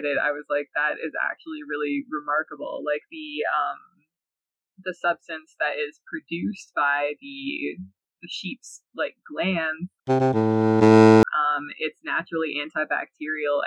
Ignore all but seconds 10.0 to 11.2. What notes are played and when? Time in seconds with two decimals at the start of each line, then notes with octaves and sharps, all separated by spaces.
10.08 C3
10.20 C3
10.33 A2
10.81 A2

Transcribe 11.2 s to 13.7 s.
um, it's naturally antibacterial